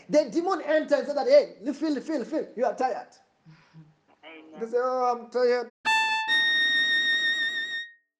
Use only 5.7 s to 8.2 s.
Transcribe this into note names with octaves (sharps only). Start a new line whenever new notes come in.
A5
A#6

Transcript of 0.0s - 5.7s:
The demon enters and says that, hey, you feel, feel, feel, you are tired. They say, oh, I'm tired.